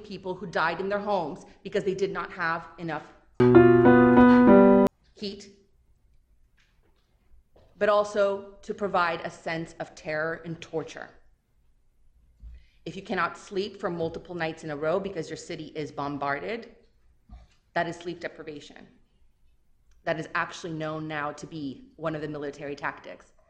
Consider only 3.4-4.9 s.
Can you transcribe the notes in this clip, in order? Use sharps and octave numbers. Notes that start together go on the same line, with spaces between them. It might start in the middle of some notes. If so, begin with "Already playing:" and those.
Already playing: B2
F4
B3
B3
G3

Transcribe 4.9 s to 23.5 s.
heat, but also to provide a sense of terror and torture. If you cannot sleep for multiple nights in a row because your city is bombarded, that is sleep deprivation that is actually known now to be one of the military tactics